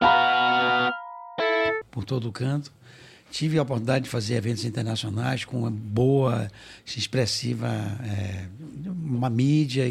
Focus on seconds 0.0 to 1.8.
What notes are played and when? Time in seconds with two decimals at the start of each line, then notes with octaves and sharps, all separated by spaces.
0.02 B3 F#4 F5 A#5 B5 F6
1.40 E4 A4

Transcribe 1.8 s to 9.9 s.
por todo o canto. Tive a oportunidade de fazer eventos internacionais com uma boa, expressiva, é, uma mídia